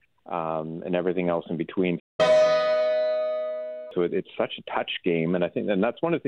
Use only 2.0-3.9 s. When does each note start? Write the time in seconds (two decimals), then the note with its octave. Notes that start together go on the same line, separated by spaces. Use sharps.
2.20 B3 D#5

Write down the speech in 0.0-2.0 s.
um, and everything else in between.